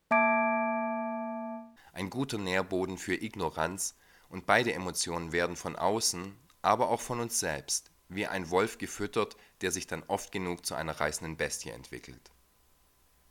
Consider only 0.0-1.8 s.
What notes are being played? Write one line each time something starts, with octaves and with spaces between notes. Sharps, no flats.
A#3 E5 A5 D6 G#6 D7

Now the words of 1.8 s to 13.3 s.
ein guter Nährboden für Ignoranz, und beide Emotionen werden von außen, aber auch von uns selbst, wie ein Wolf gefüttert, der sich dann oft genug zu einer reißenden Bestie entwickelt.